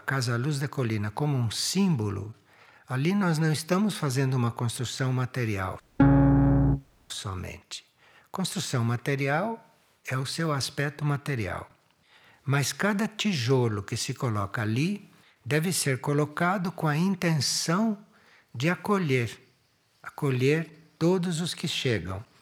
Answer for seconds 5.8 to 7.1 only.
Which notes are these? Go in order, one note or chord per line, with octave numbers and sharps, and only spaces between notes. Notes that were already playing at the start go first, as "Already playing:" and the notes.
A#1 C#3 C#4